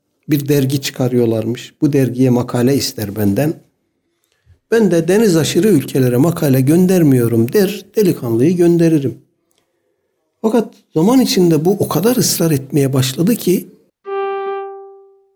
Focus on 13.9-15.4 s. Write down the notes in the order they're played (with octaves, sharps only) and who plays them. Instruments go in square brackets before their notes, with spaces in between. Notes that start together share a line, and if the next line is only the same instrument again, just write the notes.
[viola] G4